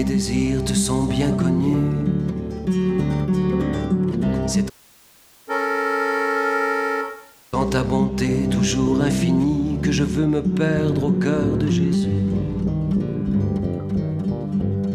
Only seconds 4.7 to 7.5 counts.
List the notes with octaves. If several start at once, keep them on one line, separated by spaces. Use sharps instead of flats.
C#4 A4 A#4